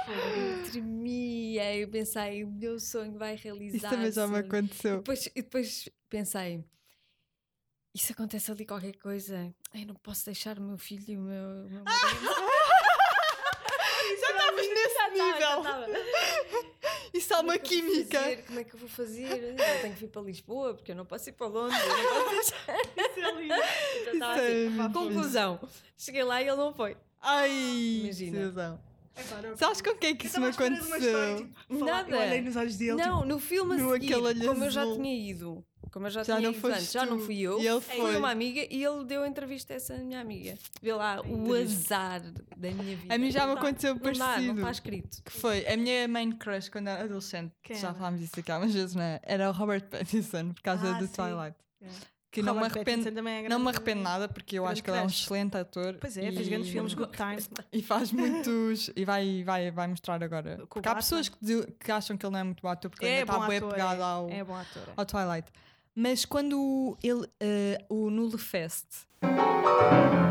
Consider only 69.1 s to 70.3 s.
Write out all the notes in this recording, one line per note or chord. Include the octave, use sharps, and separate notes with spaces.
F#3 C4
F#4 G#4 A4 G5 G#5 A#5
B4 D5 A#5 C#6 D#6 E6
A1 A4 D5 F#5 E6 F6
A2 C3 F#3 G3 C#4 C5
F2